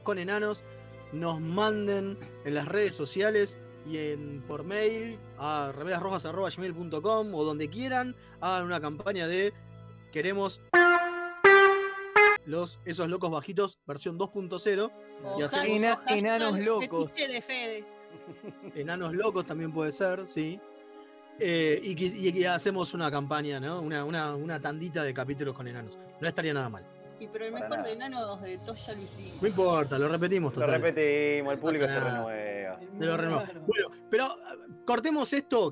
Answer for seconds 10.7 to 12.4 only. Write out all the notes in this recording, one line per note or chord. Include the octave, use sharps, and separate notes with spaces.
F4
G4
G#4